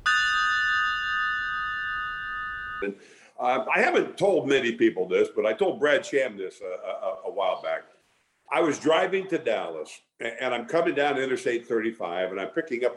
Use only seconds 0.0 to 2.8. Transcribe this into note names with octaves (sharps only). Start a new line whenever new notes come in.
D#6 F#6 G6 A6 F7